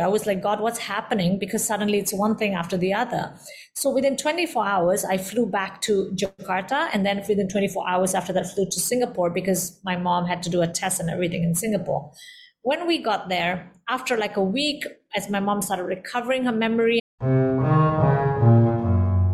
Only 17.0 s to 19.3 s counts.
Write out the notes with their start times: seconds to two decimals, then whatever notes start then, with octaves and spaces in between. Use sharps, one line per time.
17.21 C3
17.61 D#3
18.01 C#3
18.39 A#2
18.79 F#2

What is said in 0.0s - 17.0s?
I was like god what's happening? Because suddenly it's one thing after the other. So within 24 hours i flew back to jakarta and then within 24 hours after that flew to singapore because my mom had to do a test and everything in singapore when we got there, after like a week, as my mom started recovering her memory